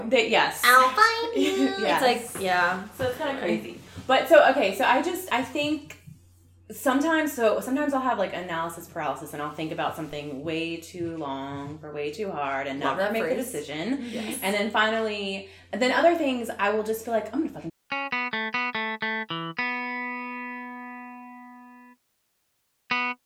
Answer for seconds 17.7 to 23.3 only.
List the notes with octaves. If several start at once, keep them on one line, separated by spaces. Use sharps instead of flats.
C#4
B3
A3
B3
A3
A3
E3
B3
B3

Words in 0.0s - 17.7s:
They, yes. I'll find you. Yes. It's like yeah. So it's kind of crazy. But so okay, so I just I think sometimes so sometimes I'll have like analysis paralysis and I'll think about something way too long or way too hard and Love never that make a decision. Yes. And then finally, and then other things I will just feel like I'm gonna fucking